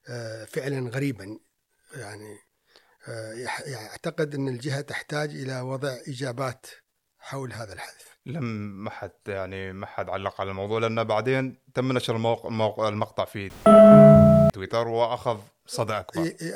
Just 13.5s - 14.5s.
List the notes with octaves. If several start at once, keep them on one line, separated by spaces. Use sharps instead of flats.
G#3 E5
D3 E5
F2